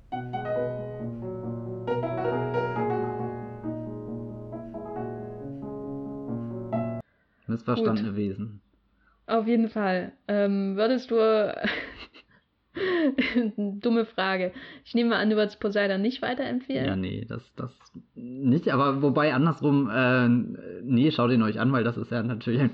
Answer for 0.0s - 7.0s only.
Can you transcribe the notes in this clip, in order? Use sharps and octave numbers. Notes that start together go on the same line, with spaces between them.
B2 F#5
G#3 F#5
D#5
B2 B4
G#3
A#2
F#3
A#2
F#3
B2 A#4
E4
F#3
F#4
A#4
B2 G#4
F#3 A#4
A#2 G#4
F#4
G#3
G#4
A#2 F#4
G#3
A#2 D#4
G#3
A#2
G#3
A#2 E4
G#3 E4
G#4
A#2 F#4
G#3
C#3
G#3
C#3
G#3
A#2
F#3
A#2 E5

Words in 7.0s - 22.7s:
Missverstandene Wesen. Auf jeden Fall. Ähm, würdest du Dumme Frage. Ich nehme mal an, du würdest Poseidon nicht weiterempfehlen. Ja, nee, das, das nicht. Aber wobei andersrum, äh, nee, schaut ihn euch an, weil das ist ja natürlich ein